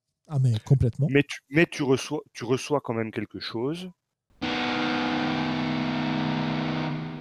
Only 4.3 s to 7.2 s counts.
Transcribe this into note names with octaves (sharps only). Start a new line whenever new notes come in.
D#3 B3